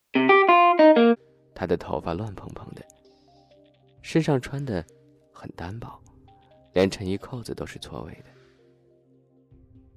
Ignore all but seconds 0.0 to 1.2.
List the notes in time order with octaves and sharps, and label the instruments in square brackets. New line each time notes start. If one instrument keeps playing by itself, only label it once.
[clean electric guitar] C3
G4
F4
D#4
A#3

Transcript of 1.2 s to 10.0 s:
她的头发乱蓬蓬的，身上穿的很单薄，连衬衣扣子都是错位的。